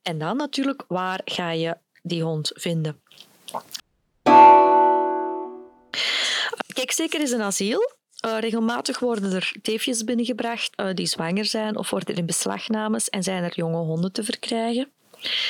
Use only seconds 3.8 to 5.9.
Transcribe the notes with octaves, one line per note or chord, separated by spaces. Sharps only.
B3 D4 E4 F#4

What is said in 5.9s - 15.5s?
Kijk, zeker is een asiel. Uh, regelmatig worden er teefjes binnengebracht uh, die zwanger zijn of worden er in beslagnames en zijn er jonge honden te verkrijgen.